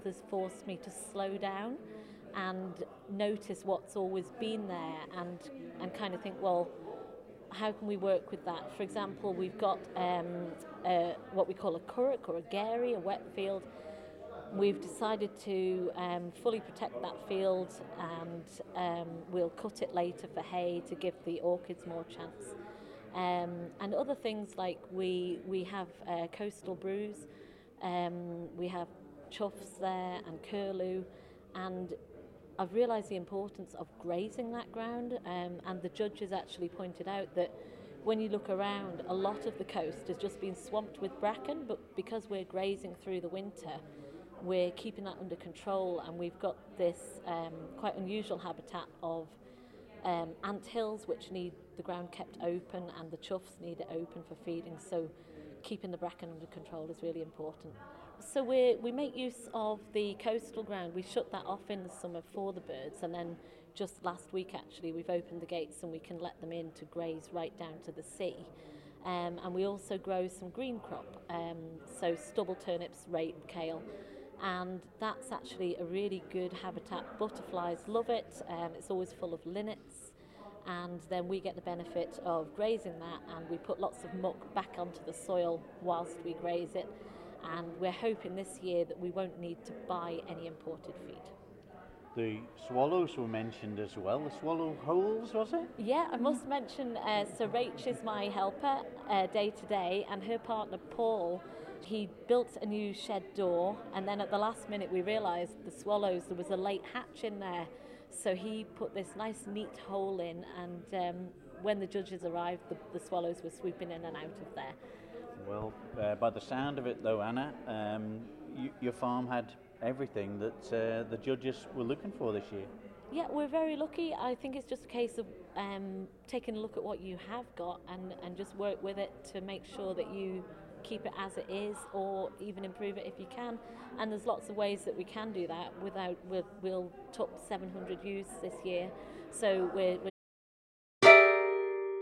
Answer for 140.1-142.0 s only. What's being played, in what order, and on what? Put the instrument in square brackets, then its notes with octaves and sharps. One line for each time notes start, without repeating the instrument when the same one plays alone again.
[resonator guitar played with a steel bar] G4 G#4 A#4 D5 E5